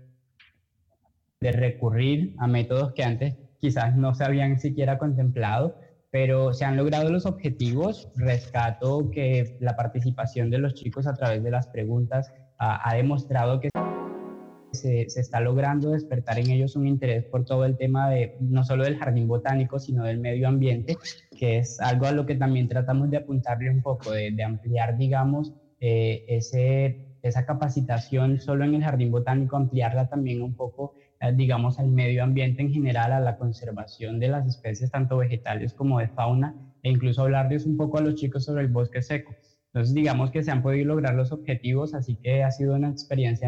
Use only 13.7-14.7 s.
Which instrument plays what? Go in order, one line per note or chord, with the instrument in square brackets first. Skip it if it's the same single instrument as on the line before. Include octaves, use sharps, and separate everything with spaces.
[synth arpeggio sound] F3 G#3 B3 C#4 D#4 F#4